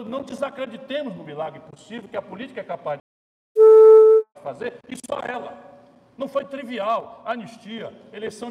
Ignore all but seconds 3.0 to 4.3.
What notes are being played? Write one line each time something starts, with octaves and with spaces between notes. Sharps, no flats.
A4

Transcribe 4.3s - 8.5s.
de fazer, e só ela. Não foi trivial, anistia, eleição